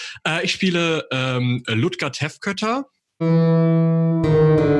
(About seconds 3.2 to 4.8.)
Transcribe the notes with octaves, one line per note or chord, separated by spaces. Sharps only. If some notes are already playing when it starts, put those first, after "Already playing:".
Already playing: E3
D#3
D3